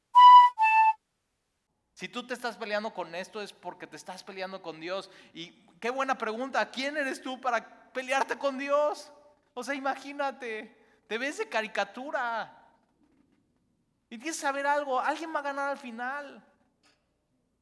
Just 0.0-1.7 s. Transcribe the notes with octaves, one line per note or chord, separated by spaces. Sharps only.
B5
A5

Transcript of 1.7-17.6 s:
Si tú te estás peleando con esto es porque te estás peleando con Dios y qué buena pregunta. ¿Quién eres tú para pelearte con Dios? O sea, imagínate, te ves de caricatura. Y tienes que saber algo, alguien va a ganar al final.